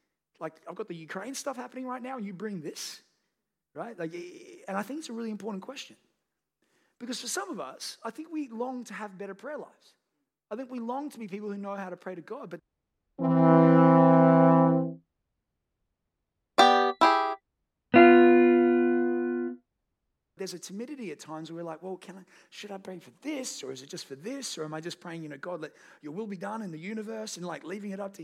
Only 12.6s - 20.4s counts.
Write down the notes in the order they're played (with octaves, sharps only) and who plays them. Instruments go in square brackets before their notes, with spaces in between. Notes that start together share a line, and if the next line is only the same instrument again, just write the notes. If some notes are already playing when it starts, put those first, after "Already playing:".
[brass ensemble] E3 C4
[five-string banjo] B3 G4 D5
E4 G4 G#4
[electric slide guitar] B3 F4